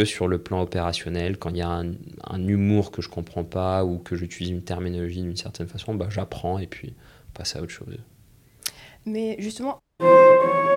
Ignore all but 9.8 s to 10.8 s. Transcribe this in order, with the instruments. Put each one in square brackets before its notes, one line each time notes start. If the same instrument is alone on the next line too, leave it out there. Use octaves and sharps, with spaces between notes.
[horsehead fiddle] C5
C#5